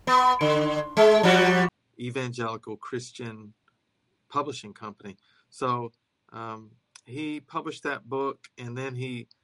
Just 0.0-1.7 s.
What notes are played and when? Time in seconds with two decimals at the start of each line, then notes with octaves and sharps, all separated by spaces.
0.07 B3
0.41 D3
0.97 G#3
1.23 F3 G3 F#4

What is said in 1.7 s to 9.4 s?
evangelical Christian publishing company. So um, he published that book, and then he